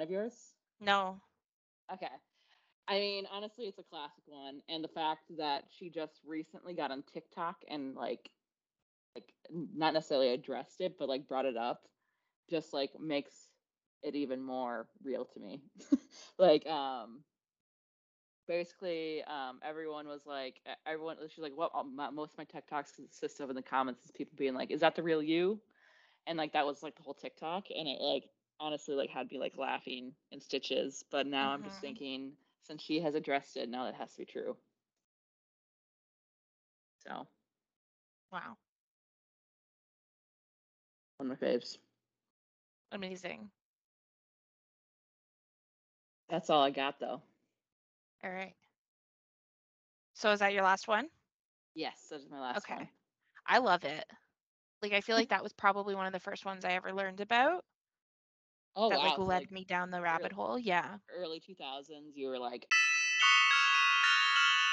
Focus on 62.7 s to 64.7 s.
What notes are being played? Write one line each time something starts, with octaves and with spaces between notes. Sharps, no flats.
E6 A6 B6 D#7 E7
C#6 D#6 F#6 C#7 F7 G7
F6 G#6
D#7
F6 F#6 A6 A#6 F7
F6 E7 F#7 G7